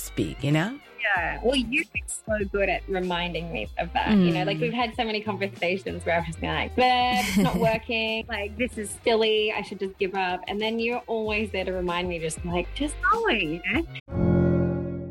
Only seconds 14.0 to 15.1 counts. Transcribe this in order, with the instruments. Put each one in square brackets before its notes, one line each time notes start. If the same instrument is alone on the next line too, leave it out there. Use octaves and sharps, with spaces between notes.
[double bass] F1 C#4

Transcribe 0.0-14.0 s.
speak, you know? Yeah. Well, you've been so good at reminding me of that. Mm. You know, like we've had so many conversations where I've just been like, but it's not working. like, this is silly. I should just give up. And then you're always there to remind me, just like, just going, you know?